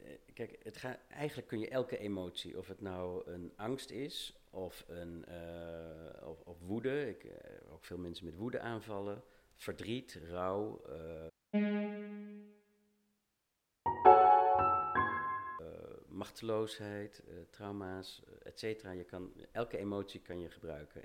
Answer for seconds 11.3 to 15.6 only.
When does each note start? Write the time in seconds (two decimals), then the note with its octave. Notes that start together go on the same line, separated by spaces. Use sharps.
11.53 G#3
13.86 A#5
14.05 A4 C#5 F#5 G#5 A5 E6
14.59 E6
14.95 C6 G#6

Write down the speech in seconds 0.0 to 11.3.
Eh, kijk, het gaat, eigenlijk kun je elke emotie, of het nou een angst is of, een, uh, of, of, woede, ik, ook veel mensen met woede aanvallen, verdriet, rouw,